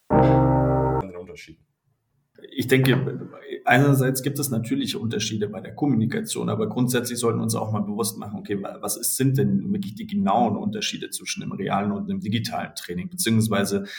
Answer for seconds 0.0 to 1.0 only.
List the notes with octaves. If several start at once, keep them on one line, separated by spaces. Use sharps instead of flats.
C2 C3 D#3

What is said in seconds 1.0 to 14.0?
in den Unterschieden? Ich denke, einerseits gibt es natürlich Unterschiede bei der Kommunikation, aber grundsätzlich sollten wir uns auch mal bewusst machen, okay, was ist, sind denn wirklich die genauen Unterschiede zwischen dem realen und dem digitalen Training, beziehungsweise